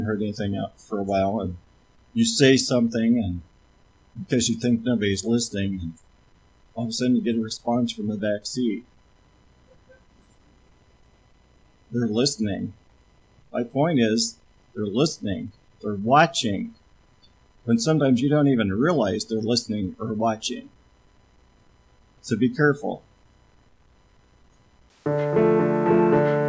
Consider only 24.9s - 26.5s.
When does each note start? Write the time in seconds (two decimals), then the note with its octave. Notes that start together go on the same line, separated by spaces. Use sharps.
25.06 D3
25.33 F3 A3
25.59 D3
25.86 F3 A3
26.12 D3